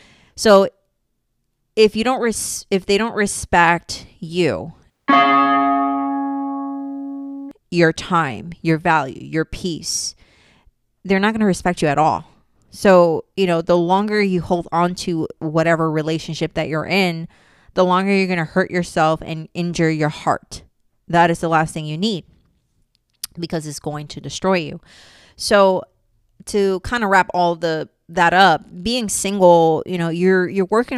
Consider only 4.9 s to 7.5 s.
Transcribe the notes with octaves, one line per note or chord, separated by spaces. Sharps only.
C#4 F5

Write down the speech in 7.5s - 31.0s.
your time, your value, your peace, they're not going to respect you at all. So, you know, the longer you hold on to whatever relationship that you're in, the longer you're going to hurt yourself and injure your heart. That is the last thing you need because it's going to destroy you. So, to kind of wrap all the that up, being single, you know, you're you're working